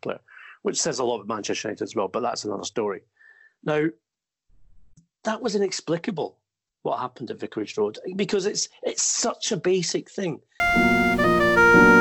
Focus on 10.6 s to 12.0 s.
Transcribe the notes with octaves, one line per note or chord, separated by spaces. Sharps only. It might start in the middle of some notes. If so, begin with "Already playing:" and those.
Already playing: F5
B2 F#3 A#3 F4
D5
A#2 F3 A#3 F4 D#5
D5
A#4
A#2 F#3 B3 D4